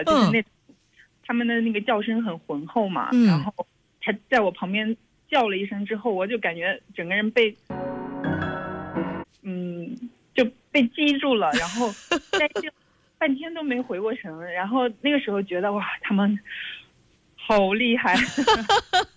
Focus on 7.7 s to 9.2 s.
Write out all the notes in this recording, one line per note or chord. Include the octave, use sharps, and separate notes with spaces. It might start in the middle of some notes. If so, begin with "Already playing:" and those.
Already playing: E2 C#3 F#3 A3 C#4
F#1 F#2 D#3 F#3 G#6
F#6
E6 G#6
F#1 F#2 E3